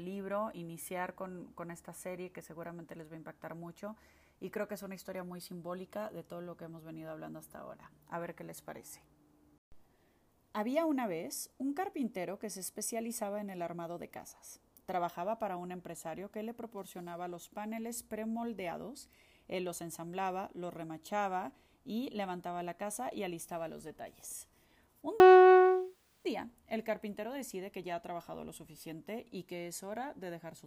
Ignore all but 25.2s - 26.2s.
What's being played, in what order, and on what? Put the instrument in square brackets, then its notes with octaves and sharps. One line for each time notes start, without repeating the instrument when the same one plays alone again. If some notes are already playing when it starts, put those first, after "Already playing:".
Already playing: [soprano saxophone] F#4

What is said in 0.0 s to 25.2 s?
libro, iniciar con, con, esta serie que seguramente les va a impactar mucho y creo que es una historia muy simbólica de todo lo que hemos venido hablando hasta ahora. A ver qué les parece. Había una vez un carpintero que se especializaba en el armado de casas. Trabajaba para un empresario que le proporcionaba los paneles premoldeados, él los ensamblaba, los remachaba y levantaba la casa y alistaba los detalles. Un